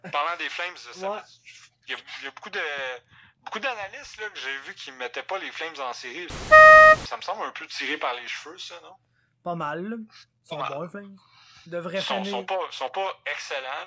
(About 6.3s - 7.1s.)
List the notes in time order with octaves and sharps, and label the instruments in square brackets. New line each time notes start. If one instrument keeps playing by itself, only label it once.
[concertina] D#5